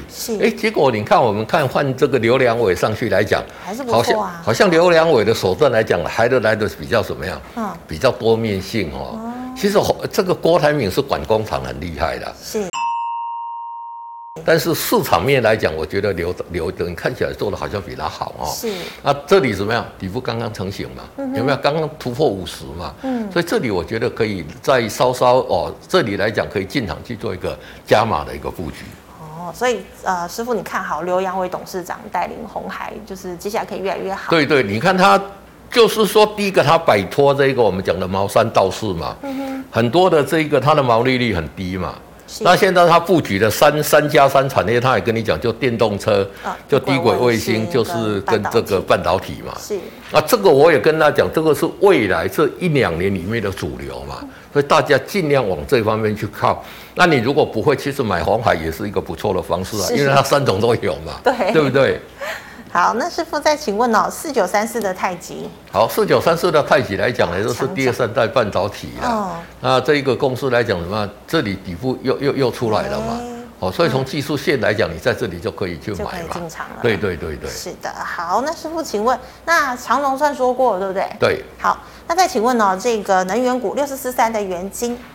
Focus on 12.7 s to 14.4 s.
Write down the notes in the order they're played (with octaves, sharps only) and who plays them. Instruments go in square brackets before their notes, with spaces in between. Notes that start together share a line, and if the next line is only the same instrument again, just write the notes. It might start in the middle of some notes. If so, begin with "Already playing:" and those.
[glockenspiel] A#5 C6 F7